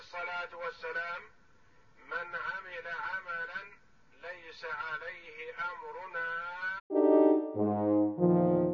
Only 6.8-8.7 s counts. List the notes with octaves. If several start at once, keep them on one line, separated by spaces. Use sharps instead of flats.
D4 D#4 F#4 G4 A4 D#5
G#2
E2 A#2 D#3 F3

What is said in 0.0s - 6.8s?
الصلاة والسلام من عمل عملا ليس عليه أمرنا